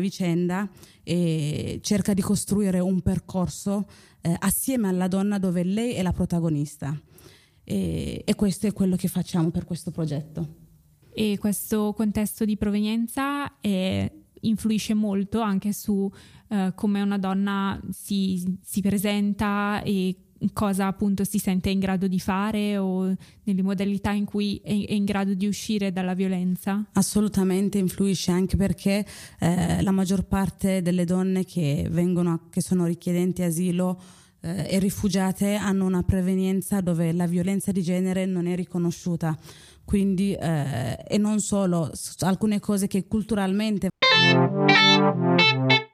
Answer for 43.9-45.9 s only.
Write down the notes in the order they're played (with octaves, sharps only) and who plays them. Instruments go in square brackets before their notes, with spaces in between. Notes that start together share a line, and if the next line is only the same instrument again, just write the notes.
[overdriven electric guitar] C5
[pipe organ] C3 F3 [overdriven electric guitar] A4
[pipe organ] D3 G3
[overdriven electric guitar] G4
[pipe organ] D3 G3 [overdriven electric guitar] A4
[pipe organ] C3 F3
[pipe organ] C3 [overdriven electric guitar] A4
[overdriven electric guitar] A4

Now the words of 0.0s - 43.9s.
vicenda e cerca di costruire un percorso eh, assieme alla donna dove lei è la protagonista e, e questo è quello che facciamo per questo progetto. E questo contesto di provenienza è, influisce molto anche su uh, come una donna si, si presenta e cosa appunto si sente in grado di fare o nelle modalità in cui è, è in grado di uscire dalla violenza? Assolutamente influisce anche perché eh, la maggior parte delle donne che vengono, che sono richiedenti asilo eh, e rifugiate hanno una prevenienza dove la violenza di genere non è riconosciuta. Quindi eh, e non solo alcune cose che culturalmente